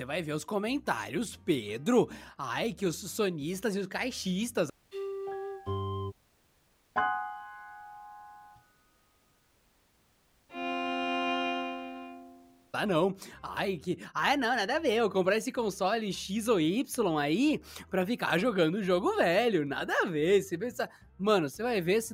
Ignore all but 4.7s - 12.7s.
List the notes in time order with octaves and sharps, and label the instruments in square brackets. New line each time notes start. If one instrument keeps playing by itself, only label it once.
[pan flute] G4
[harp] G5 G#6
[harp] G2 [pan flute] C6
[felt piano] F#5 G#5 C6 D#6 F#6
[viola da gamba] C4 F4